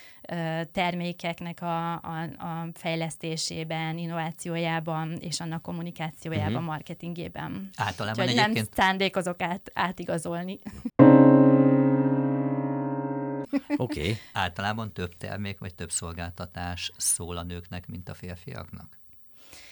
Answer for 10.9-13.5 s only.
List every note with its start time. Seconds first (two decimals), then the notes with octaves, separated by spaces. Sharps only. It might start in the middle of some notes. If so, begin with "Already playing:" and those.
10.99 C#3 C4 D4 D#4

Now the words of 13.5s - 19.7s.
Oké. Okay. általában több termék vagy több szolgáltatás szól a nőknek, mint a férfiaknak?